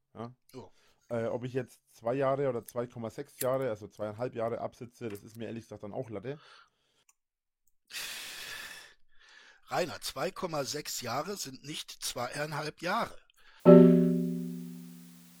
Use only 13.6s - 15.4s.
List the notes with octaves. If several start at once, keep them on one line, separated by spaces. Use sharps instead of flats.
F3 B3 F#4 G4 D5